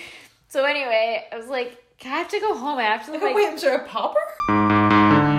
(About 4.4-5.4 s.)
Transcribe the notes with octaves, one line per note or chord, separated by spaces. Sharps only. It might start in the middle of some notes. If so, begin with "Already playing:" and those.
Already playing: D6
G#2
G#2
G#2
D3